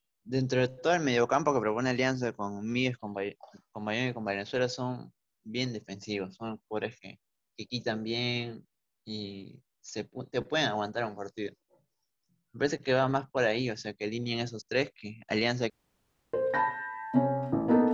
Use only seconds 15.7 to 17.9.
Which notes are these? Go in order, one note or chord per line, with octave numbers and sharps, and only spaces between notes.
C5
A5 B5 G6 A#6
C3 C#4
A1
A#3 B3 D#4 A4